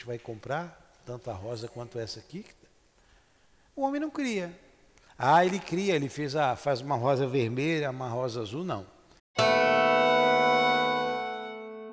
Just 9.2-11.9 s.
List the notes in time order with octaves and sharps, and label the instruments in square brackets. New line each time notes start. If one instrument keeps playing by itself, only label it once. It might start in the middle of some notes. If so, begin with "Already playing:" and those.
[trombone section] D#2 B3 B4 [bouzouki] A3 [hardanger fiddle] F#5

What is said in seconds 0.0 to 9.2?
vai comprar, tanto a rosa quanto essa aqui. O homem não cria. Ah, ele cria, ele fez a, faz uma rosa vermelha, uma rosa azul, não.